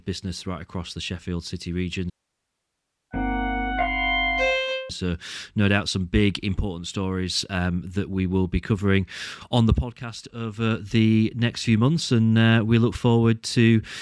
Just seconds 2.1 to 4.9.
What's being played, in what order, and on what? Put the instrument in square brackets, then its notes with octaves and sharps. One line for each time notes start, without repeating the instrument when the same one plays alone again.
[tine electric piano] G1 C4 D#4 [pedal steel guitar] A#3 [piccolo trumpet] F#5
[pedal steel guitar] F5 F#5 B5 [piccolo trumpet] C6
[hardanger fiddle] C5